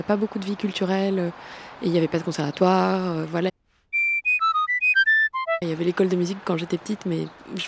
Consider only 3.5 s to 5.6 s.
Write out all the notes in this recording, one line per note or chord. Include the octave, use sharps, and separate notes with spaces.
D7
D#7
E6
D#6
B6
D#7
G6
A6
C6
E5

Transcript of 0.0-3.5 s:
pas beaucoup de vie culturelle. Et il n'y avait pas de conservatoire. Euh, voilà,